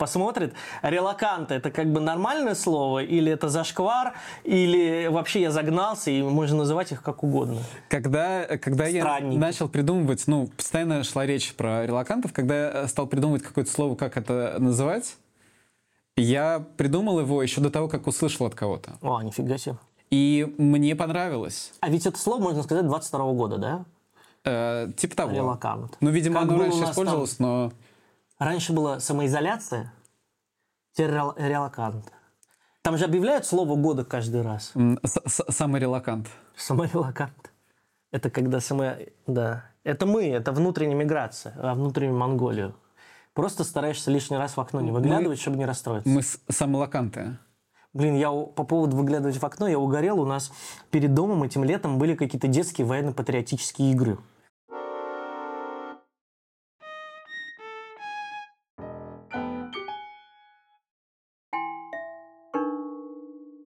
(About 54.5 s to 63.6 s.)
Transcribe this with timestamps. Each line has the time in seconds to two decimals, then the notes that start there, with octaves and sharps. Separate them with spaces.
54.71 C4 D4 F#4 A4 A#4
56.82 D#5
57.28 A#6
57.60 A4
57.99 G#5
58.78 E1 D#5
59.31 F1 B3 G5 A5 F#6 D7
59.73 G4 D6 C#7 G7
59.88 G#5
61.53 E4 G5 G#5 C6
61.93 E5
62.54 D4 D#4 A#4 B4 C#6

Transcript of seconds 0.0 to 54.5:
посмотрит. Релаканты– это как бы нормальное слово, или это зашквар, или вообще я загнался, и можно называть их как угодно. Когда, когда я начал придумывать, ну, постоянно шла речь про релакантов, когда я стал придумывать какое-то слово, как это называть, я придумал его еще до того, как услышал от кого-то. О, нифига себе. И мне понравилось. А ведь это слово, можно сказать, 22 года, да? Э, типа того. Релакант. Ну, видимо, Как оно раньше использовалось, но... Раньше была самоизоляция, теперь рел- релакант. Там же объявляют слово года каждый раз. м, с- с- Самый релакант. Саморелакант. Это когда само... Да. Это мы, это внутренняя миграция, а внутреннюю Монголию. Просто стараешься лишний раз в окно не выглядывать, чтобы не расстроиться. Мы самолаканты. Блин, я по поводу выглядывать в окно, я угорел. У нас перед домом этим летом были какие-то детские военно-патриотические игры.